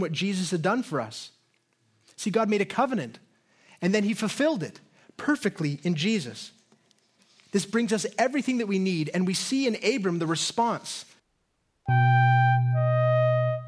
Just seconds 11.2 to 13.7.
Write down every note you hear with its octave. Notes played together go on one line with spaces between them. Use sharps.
B2 G5
D#5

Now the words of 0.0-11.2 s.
what Jesus had done for us. See, God made a covenant, and then He fulfilled it perfectly in Jesus. This brings us everything that we need, and we see in Abram the response,